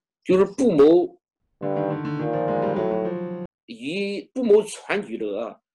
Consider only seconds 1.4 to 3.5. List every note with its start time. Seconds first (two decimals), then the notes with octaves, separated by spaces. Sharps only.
1.62 G2 D3
1.76 D#3
1.90 D3
2.05 D3
2.19 A#2 D#3
2.33 F3
2.48 G#3
2.62 G3
2.76 A2 F#3
2.91 F#3
3.05 F3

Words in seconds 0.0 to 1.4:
就是不谋